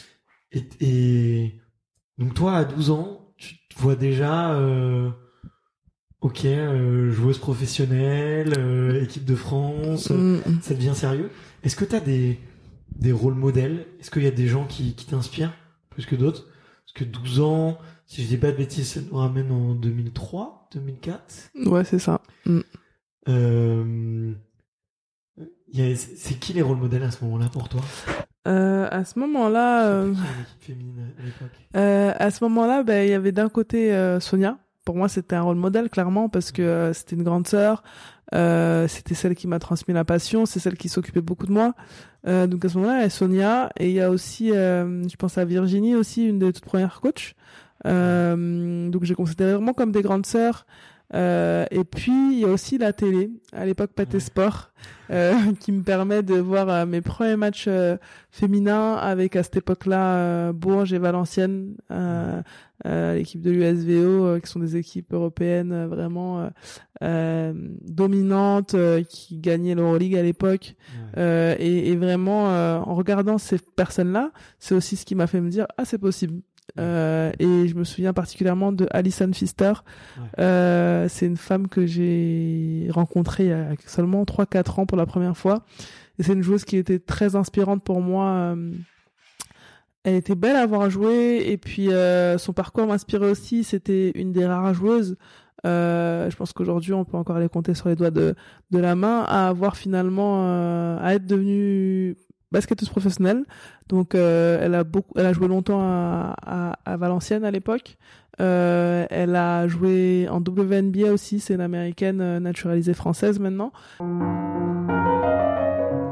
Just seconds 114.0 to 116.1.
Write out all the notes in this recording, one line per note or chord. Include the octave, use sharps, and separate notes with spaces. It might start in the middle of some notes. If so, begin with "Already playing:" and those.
Already playing: F3
G2
F3
F#2 A#4
B4
F#2 D#5 F5
D5 E5
F#2 C#5 D#5
B4 C#5
C#3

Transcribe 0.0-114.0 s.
et, et, donc toi, à 12 ans, tu te vois déjà, euh, ok, joueuse professionnelle, équipe de France, mhm. ça devient sérieux. Est-ce que t'as des des rôles modèles? Est-ce qu'il y a des gens qui, qui t'inspirent plus que d'autres? Parce que 12 ans, si je dis pas de bêtises, ça nous ramène en 2003, 2004. Ouais, c'est ça. Mm. Euh, C'est qui les rôles modèles à ce moment-là pour toi? Euh, à ce moment-là, euh, euh, à ce moment-là, ben il y avait d'un côté euh, Sonia. Pour moi, c'était un rôle modèle clairement parce que euh, c'était une grande sœur. c'était celle qui m'a transmis la passion. C'est celle qui s'occupait beaucoup de moi. donc à ce moment-là, il y a Sonia et il y a aussi, je pense à Virginie aussi, une des toutes premières coachs. Donc j'ai considéré vraiment comme des grandes sœurs. Euh, et puis il y a aussi la télé, à l'époque Pathé Sport, euh, qui me permet de voir euh, mes premiers matchs euh, féminins avec à cette époque-là Bourges et Valenciennes, l'équipe de l'USVO, qui sont des équipes européennes vraiment dominantes, qui gagnaient l'Euroleague à l'époque. Et, et, vraiment, en regardant ces personnes-là, c'est aussi ce qui m'a fait me dire ah c'est possible. Euh, et je me souviens particulièrement de Alison Pfister. Euh, c'est une femme que j'ai rencontrée il y a seulement 3-4 ans pour la première fois. Et c'est une joueuse qui était très inspirante pour moi. Euh, elle était belle à voir jouer et puis euh, son parcours m'inspirait aussi. C'était une des rares joueuses. Euh, je pense qu'aujourd'hui on peut encore les compter sur les doigts de, de la main à avoir finalement à être devenue basketteuse professionnelle. Donc euh, elle a beaucoup, elle a joué longtemps à, à, à Valenciennes à l'époque. Euh, elle a joué en WNBA aussi, c'est une américaine euh, naturalisée française maintenant.